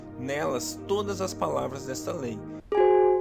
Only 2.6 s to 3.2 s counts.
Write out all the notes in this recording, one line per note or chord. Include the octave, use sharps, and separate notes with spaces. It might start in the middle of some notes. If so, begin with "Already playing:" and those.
F#4 G#4 C5 G#5